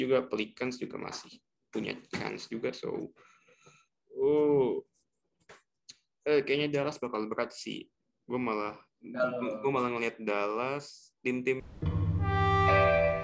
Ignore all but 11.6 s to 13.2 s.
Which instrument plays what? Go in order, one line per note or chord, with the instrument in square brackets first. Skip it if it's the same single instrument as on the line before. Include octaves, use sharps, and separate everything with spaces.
[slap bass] E2 D#3 [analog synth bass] G2
[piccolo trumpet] G4
[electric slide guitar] B4 D5 E5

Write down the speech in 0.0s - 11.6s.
juga, Pelicans juga masih punya chance juga. So, oh, eh, kayaknya Dallas bakal berat sih. Gue malah, gue malah ngelihat Dallas tim-tim